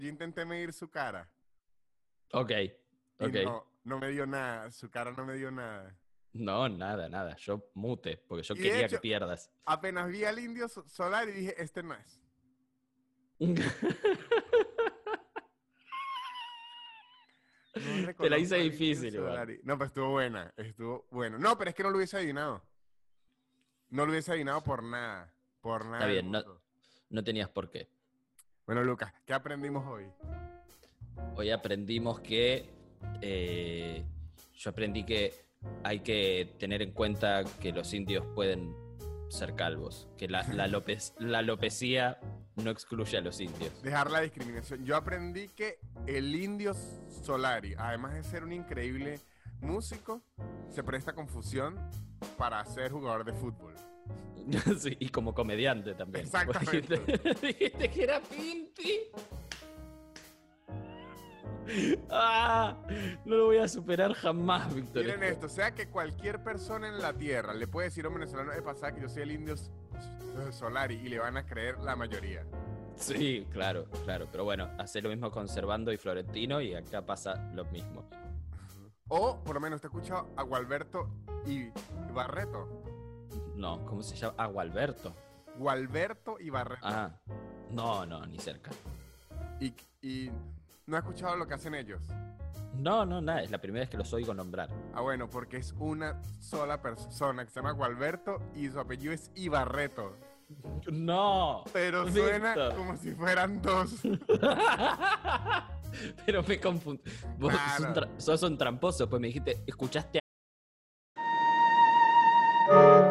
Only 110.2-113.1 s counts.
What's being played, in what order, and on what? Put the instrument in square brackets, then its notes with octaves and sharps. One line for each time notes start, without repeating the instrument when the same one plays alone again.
[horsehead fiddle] A#5
[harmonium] D3 G#4 D5 [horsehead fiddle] F#3